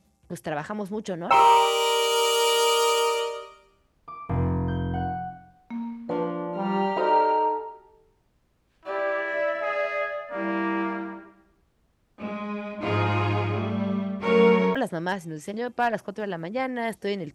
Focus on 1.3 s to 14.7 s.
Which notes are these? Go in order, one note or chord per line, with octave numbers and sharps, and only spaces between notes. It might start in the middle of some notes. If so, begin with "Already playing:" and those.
G4 A#4 D5 D#5 G5 A#5 C6 E6
D6
F1
G6
F#5
A#3
F3 D4 B4 A5
G3 G4 A#5 F6
D#4 F#4 A4 C5 D5
E4 G4 D5
E5
G#4
G3 A#3 E4
G#3
G#2 F3 D#4 F4 G#4
G3 A3
F#3 A3 C#4 A#4 C#5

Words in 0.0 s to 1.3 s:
pues trabajamos mucho, ¿no?